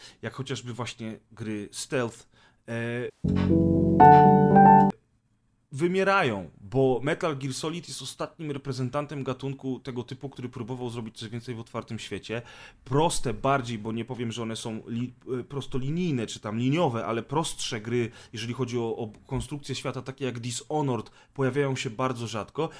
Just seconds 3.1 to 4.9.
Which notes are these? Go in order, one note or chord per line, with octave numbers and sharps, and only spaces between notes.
F#1
E3
F#2
D3 F#5 A5
G3
G3 G5
A5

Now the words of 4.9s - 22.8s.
wymierają, bo Metal Gear Solid jest ostatnim reprezentantem gatunku tego typu, który próbował zrobić coś więcej w otwartym świecie. Proste bardziej, bo nie powiem, że one są li, e, prostolinijne czy tam liniowe, ale prostsze gry, jeżeli chodzi o, o konstrukcję świata, takie jak Dishonored, pojawiają się bardzo rzadko.